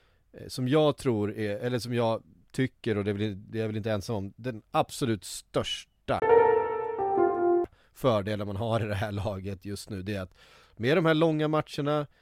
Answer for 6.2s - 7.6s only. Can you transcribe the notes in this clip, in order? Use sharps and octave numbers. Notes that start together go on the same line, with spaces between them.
A4
A#4
A4
G4
F4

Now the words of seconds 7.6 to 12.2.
fördelen man har i det här laget just nu det är att med de här långa matcherna,